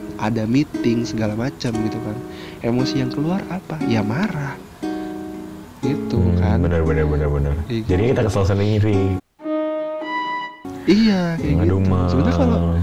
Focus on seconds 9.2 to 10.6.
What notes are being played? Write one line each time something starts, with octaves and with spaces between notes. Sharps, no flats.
D#4
B5